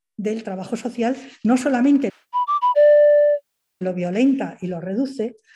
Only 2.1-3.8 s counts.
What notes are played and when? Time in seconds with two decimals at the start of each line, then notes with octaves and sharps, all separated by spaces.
2.33 B5
2.47 D6
2.62 B5
2.75 D5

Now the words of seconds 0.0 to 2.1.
del trabajo social, no solamente